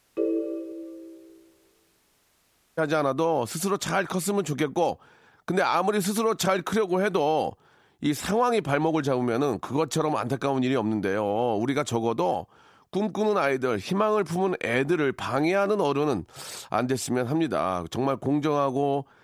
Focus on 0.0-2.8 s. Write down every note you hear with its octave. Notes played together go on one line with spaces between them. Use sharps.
E4 G4 A4 C5 D5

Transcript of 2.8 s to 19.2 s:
하지 않아도 스스로 잘 컸으면 좋겠고, 근데 아무리 스스로 잘 크려고 해도 이 상황이 발목을 잡으면은 그것처럼 안타까운 일이 없는데요. 우리가 적어도 꿈꾸는 아이들, 희망을 품은 애들을 방해하는 어른은 안 됐으면 합니다. 정말 공정하고